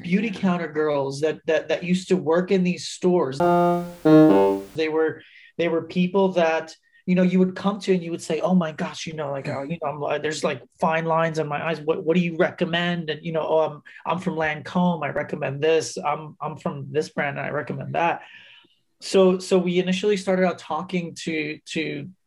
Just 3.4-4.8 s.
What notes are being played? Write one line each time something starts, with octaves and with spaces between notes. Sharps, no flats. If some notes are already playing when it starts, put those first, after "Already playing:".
Already playing: F3
D#3
G2